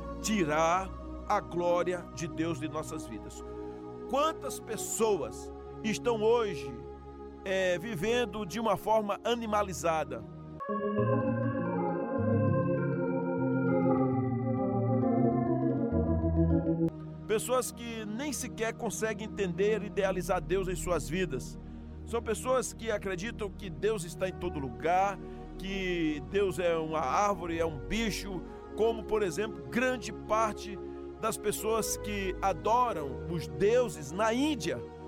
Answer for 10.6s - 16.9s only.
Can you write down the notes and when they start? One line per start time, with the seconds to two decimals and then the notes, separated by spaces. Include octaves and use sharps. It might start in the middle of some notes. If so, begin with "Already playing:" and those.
Already playing: C#5
10.69 G#3
10.83 G#3
10.98 A#2 C5
11.13 C#4
11.21 C5
11.28 A#2
11.43 C#4 C#5
11.54 F3 C5
11.65 A#4
11.73 C#4 G#4
11.88 C#4 C5
12.02 A#3
12.18 G#2
12.33 C#3
12.48 F3
12.63 C#3
12.77 F3 A#4
12.93 C4
13.08 F3
13.23 C4
13.38 C3
13.53 F3
13.67 C4 G#4
13.83 C3
13.90 G4
13.98 C3
14.12 A#2
14.27 A#2
14.42 C4
14.57 G3
14.72 A#2
14.88 C4
14.93 G4
15.02 A#3 F4
15.17 C3
15.24 F4
15.32 C3
15.47 C3 E4
15.62 A#3
15.70 C#4
15.77 A#3
15.92 E2 E4
16.07 E2 E4
16.22 E2 E4
16.36 E3 E4
16.50 E3 C#4
16.67 E3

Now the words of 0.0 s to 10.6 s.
tirar a glória de Deus de nossas vidas. Quantas pessoas estão hoje é, vivendo de uma forma animalizada?